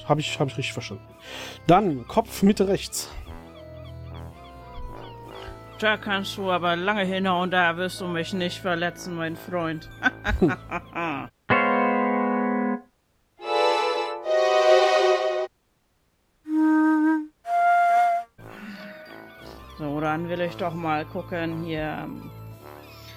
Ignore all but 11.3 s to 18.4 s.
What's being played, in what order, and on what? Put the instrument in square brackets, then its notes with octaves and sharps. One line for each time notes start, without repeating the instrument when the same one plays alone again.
[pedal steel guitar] G#3 B3 C5 C#5 F5
[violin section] F4 G#4 A4 B4 D5 E6
F#4 G4 B4 C5 D#5
[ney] D#4
F5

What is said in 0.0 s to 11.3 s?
Habe ich, hab ich richtig verstanden. Dann Kopf, Mitte rechts. Da kannst du aber lange hinhauen, da wirst du mich nicht verletzen, mein Freund.